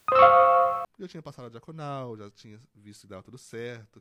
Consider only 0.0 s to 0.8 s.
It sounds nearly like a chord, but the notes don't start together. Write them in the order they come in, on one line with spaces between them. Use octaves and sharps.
D#6 C5 E6 C#6 F5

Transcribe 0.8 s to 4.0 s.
Eu tinha passado a diaconal, já tinha visto que dava tudo certo,